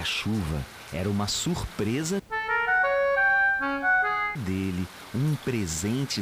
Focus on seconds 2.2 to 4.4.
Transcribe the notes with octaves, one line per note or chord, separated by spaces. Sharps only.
A4
A#4
F#5
C#5
G5
C#4
F#5
G#4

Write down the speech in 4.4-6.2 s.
dele, um presente